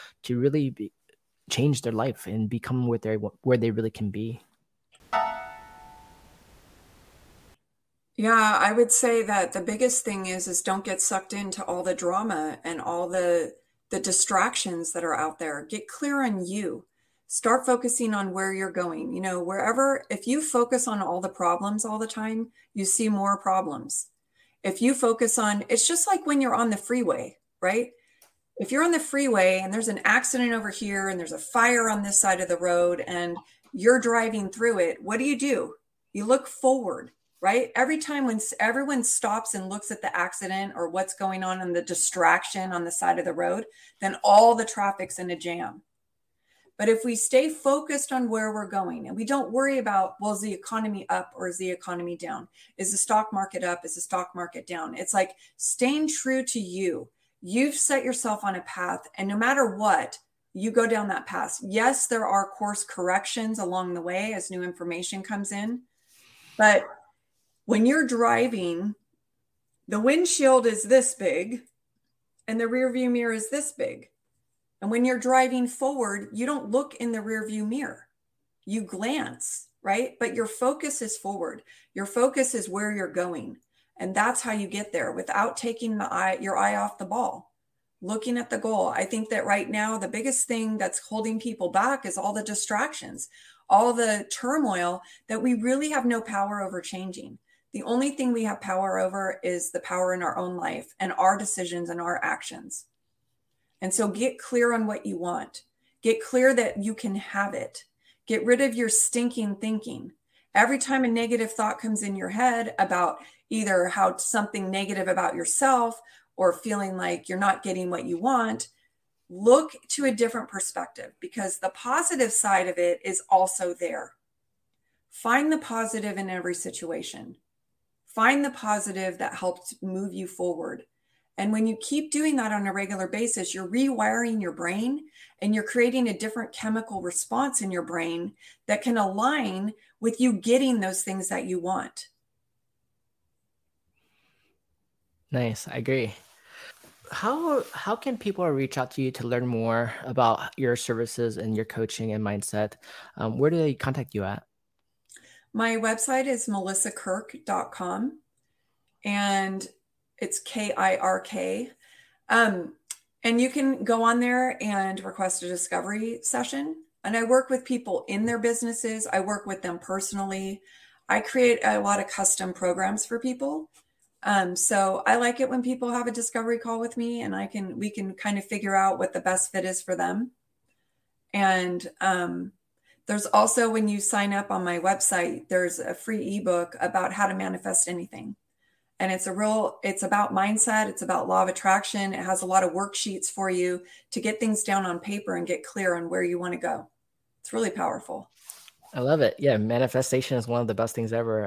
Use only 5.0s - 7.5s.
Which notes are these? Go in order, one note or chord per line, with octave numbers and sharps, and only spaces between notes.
E5 F#5 A5 A#5 D#6 F#6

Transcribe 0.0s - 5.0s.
to really be, change their life and become where they where they really can be.